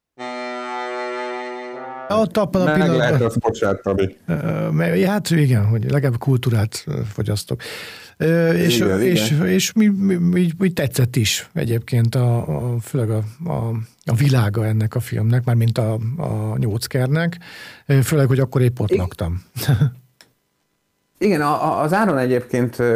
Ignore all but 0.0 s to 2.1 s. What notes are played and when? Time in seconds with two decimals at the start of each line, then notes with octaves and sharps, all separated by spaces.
0.17 B2
1.72 C3